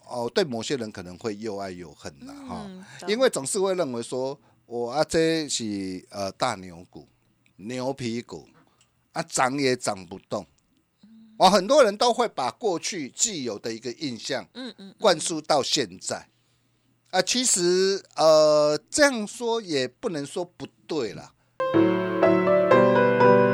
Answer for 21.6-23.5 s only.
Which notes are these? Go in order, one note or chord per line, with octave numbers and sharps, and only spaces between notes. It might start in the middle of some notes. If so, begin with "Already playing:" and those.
Already playing: C5
A2 F#3
A2 F#3 E5
D5
B2 G3 C5
B4
B2 G3 B4